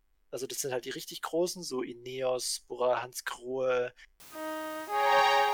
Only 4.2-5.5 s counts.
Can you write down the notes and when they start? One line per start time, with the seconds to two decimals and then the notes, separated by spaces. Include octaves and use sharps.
4.33 D#4
4.90 G#4 C#5 G5 A#5